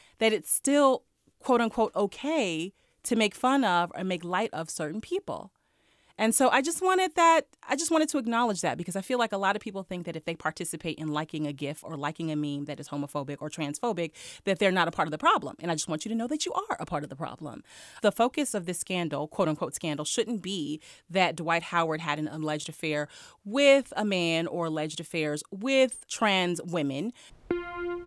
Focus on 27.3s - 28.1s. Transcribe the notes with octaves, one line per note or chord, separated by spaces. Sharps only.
F4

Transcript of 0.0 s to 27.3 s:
that it's still, quote unquote, okay to make fun of or make light of certain people. And so I just wanted that, I just wanted to acknowledge that because I feel like a lot of people think that if they participate in liking a GIF or liking a meme that is homophobic or transphobic, that they're not a part of the problem. And I just want you to know that you are a part of the problem. The focus of this scandal, quote unquote scandal, shouldn't be that Dwight Howard had an alleged affair with a man or alleged affairs with trans women.